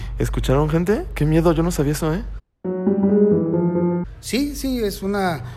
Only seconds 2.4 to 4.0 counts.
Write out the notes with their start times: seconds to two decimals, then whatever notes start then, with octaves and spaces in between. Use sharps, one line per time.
2.64 F#3
2.86 G3
3.03 G3
3.09 G#3
3.31 E3
3.53 F3
3.75 F3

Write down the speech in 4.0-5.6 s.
Sí, sí, es una,